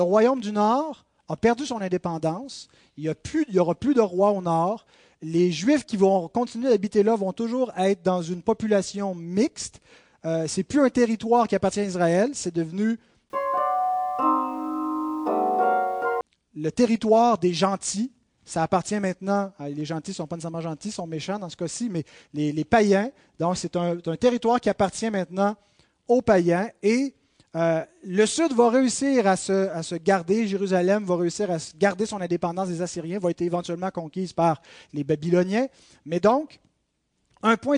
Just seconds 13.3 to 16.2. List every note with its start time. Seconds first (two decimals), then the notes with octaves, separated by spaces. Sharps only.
13.33 C#5 C6
13.53 D5 F#5
14.19 C4 D#4
15.26 G3 A3 B3 D4
15.58 F#4 A#4 C#5 F5
16.02 A#4 C6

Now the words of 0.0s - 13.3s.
royaume du Nord a perdu son indépendance. Il n'y aura plus de roi au Nord. Les Juifs qui vont continuer d'habiter là vont toujours être dans une population mixte. Euh, c'est plus un territoire qui appartient à Israël, c'est devenu